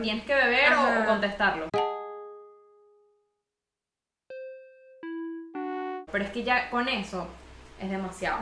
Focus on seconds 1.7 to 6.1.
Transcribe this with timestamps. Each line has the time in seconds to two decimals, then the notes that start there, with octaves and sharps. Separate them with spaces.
1.74 G#4 D#5 F#5 A5
4.30 C5
5.03 E4
5.55 D4 F#4